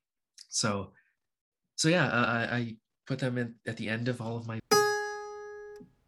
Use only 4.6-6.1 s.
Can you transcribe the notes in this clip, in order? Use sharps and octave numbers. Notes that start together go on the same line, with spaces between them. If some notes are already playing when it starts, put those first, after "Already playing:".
G#4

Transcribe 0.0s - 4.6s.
so so yeah uh, I, I put them in at the end of all of my